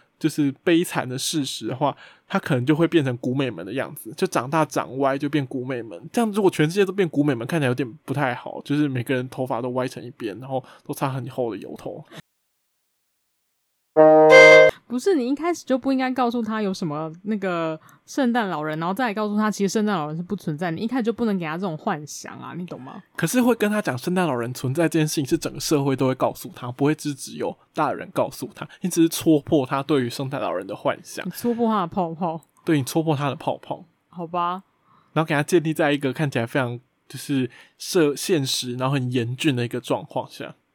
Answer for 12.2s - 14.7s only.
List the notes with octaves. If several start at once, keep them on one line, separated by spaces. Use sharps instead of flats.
D#3
C5